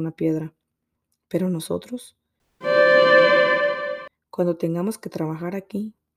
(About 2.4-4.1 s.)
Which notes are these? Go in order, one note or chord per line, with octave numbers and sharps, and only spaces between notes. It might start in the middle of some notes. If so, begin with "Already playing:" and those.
C5 D5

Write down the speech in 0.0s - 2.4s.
una piedra. Pero nosotros,